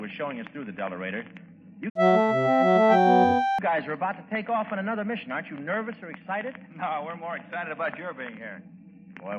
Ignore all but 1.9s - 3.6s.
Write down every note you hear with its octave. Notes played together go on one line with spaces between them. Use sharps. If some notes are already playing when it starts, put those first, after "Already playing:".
F#3 E5
A3
C3
C4
F#3
A3
F#3 G5
B3
F#2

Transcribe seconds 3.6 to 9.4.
guys are about to take off on another mission. Aren't you nervous or excited? No, we're more excited about your being here. Boy,